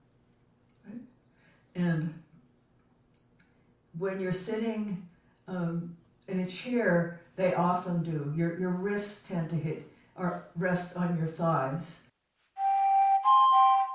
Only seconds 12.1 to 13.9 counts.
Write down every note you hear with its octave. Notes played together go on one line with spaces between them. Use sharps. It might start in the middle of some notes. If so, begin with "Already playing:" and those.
G5
G#5 C6
G5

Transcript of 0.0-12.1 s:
Right? And when you're sitting um, in a chair, they often do. Your, your wrists tend to hit or rest on your thighs.